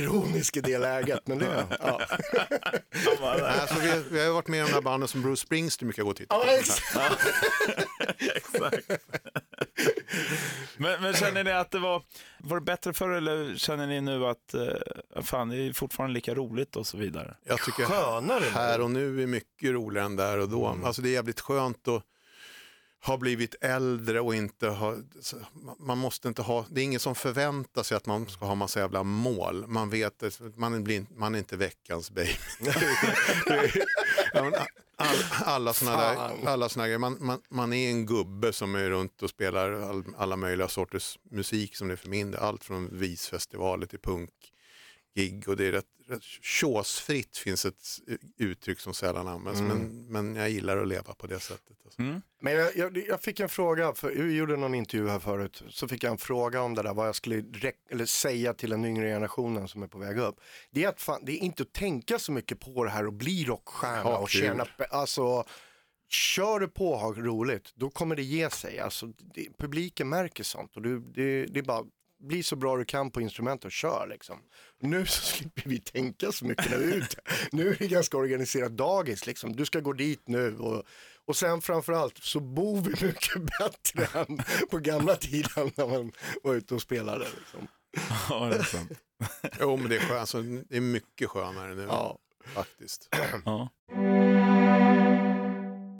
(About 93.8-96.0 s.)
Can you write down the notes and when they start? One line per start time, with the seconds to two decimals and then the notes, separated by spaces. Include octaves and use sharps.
93.92 G3 B3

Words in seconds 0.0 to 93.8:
ironisk i det läget. Men det, ja. Alltså, vi, vi har ju varit med i de här banden som Bruce Springsteen brukar gå och titta på. Ja, exakt. Exakt. men, men känner ni att det var, var det bättre förr eller känner ni nu att eh, fan, det är fortfarande lika roligt och så vidare? Jag tycker Skönare här och nu är mycket roligare än där och då. Alltså det är jävligt skönt att ha blivit äldre och inte ha, man måste inte ha, det är ingen som förväntar sig att man ska ha massa jävla mål. Man vet man, blir, man är inte veckans baby. All, alla sådana där, alla såna grejer. Man, man, man är en gubbe som är runt och spelar all, alla möjliga sorters musik som det är för min del. Allt från visfestivaler till punk. Gig och det är rätt, rätt tjåsfritt finns ett uttryck som sällan används men, men jag gillar att leva på det sättet. Alltså. Mm. Men jag, jag, jag fick en fråga, för vi gjorde någon intervju här förut, så fick jag en fråga om det där, vad jag skulle eller säga till den yngre generationen som är på väg upp. Det är, att fan, det är inte att tänka så mycket på det här och bli rockstjärna Ja, och tjäna, alltså kör du på och har roligt, då kommer det ge sig. Alltså, det, publiken märker sånt och du, det, det är bara bli så bra du kan på instrument och kör liksom. Nu så slipper vi tänka så mycket när vi är ute. Nu är det ganska organiserat dagis liksom. Du ska gå dit nu och, och sen framförallt så bor vi mycket bättre än på gamla tiden när man var ute och spelade. Liksom. Ja, det är sant. Jo men det är, skön, alltså, det är mycket skönare nu Ja. faktiskt. Ja.